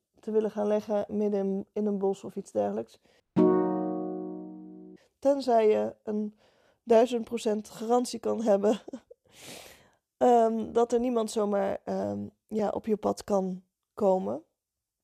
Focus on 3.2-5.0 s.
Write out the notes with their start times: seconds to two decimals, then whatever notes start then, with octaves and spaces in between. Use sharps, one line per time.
3.36 F#3 A#3 D#4 F#4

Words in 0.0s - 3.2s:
te willen gaan leggen midden in, een bos of iets dergelijks.